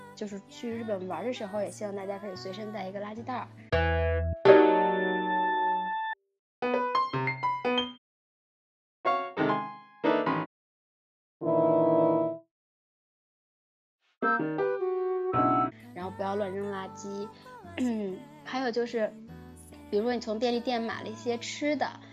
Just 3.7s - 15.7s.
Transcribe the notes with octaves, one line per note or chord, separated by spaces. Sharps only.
E2 E3
F#3 A#3 D#4 G4 A#4 D5 A5
B3
B4
C6
C3
C7
B5
B3
G7
F#4 C#5 F5 C#6
C3 D#3 G#3 A4
G#5 C6
A#3 D4 D#4 A4 B4 E5
A1 D#3 C#4 D#4 B5 C6
A#2 D#3 E3 D4 E4
A#3 E6 G6
D#3 D5
G4 B4
F#4
B1 C#3 D4 E4 F#5 E6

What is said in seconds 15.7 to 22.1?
然后不要乱扔垃圾，嗯， 还有就是，比如说你从便利店买了一些吃的，